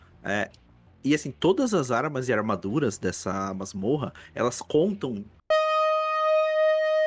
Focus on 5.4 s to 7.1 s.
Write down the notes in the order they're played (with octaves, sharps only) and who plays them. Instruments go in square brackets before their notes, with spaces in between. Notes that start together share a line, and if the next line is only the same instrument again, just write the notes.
[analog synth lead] D#5